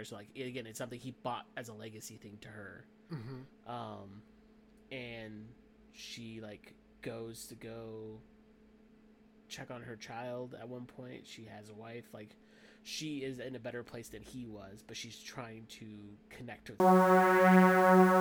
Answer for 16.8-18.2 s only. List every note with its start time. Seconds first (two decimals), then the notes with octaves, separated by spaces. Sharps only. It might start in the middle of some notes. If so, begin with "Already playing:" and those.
Already playing: F#3